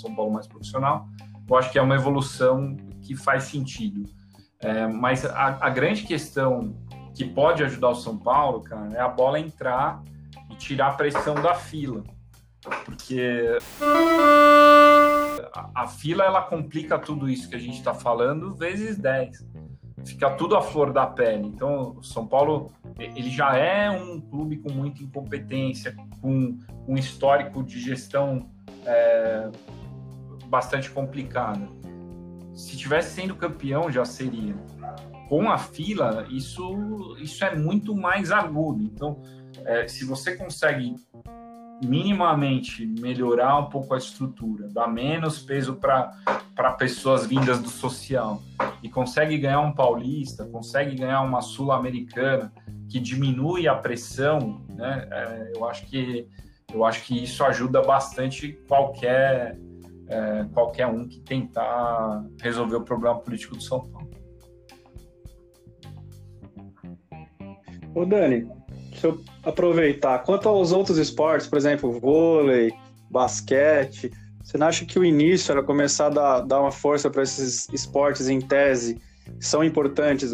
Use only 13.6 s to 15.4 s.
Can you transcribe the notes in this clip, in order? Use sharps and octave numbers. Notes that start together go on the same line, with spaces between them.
D4
E4
E4
D4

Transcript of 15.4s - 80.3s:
a, a fila ela complica tudo isso que a gente está falando vezes 10. Fica tudo à flor da pele. Então, o São Paulo ele já é um clube com muita incompetência, com um histórico de gestão é, bastante complicada. Se tivesse sendo campeão, já seria com a fila, isso, isso é muito mais agudo. Então, é, se você consegue minimamente melhorar um pouco a estrutura, dar menos peso para pessoas vindas do social e consegue ganhar um paulista, consegue ganhar uma sul-americana que diminui a pressão, né? É, eu acho que eu acho que isso ajuda bastante qualquer é, qualquer um que tentar resolver o problema político do São Paulo. Ô Dani, deixa eu aproveitar. Quanto aos outros esportes, por exemplo, vôlei, basquete, você não acha que o início era começar a dar, dar uma força para esses esportes em tese, que são importantes,